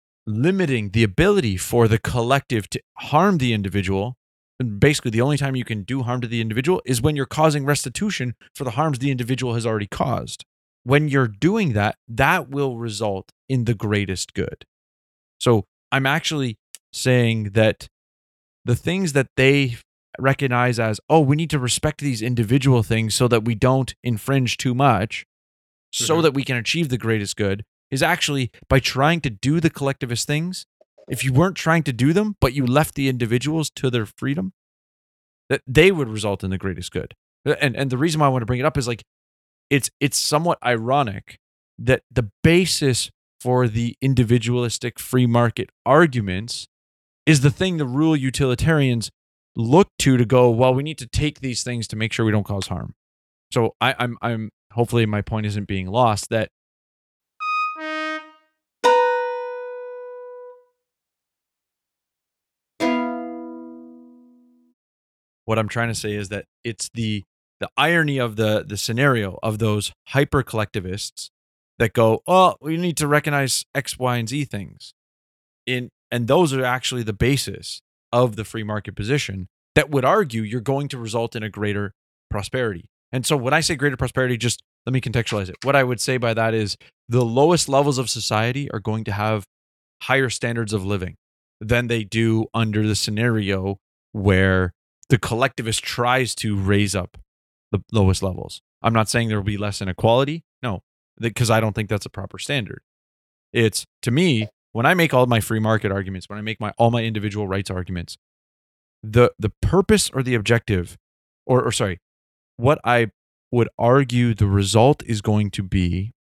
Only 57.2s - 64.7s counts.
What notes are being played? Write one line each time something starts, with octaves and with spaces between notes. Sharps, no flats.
D#6
D#4
B4 A#5
B3 E4 F5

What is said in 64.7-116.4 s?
what i'm trying to say is that it's the the irony of the the scenario of those hyper collectivists that go oh we need to recognize x y and z things in and those are actually the basis of the free market position that would argue you're going to result in a greater prosperity. And so when I say greater prosperity, just let me contextualize it. What I would say by that is the lowest levels of society are going to have higher standards of living than they do under the scenario where the collectivist tries to raise up the lowest levels. I'm not saying there will be less inequality. No, because I don't think that's a proper standard. It's to me, when I make all my free market arguments, when I make my all my individual rights arguments, the the purpose or the objective, or or sorry, what I would argue the result is going to be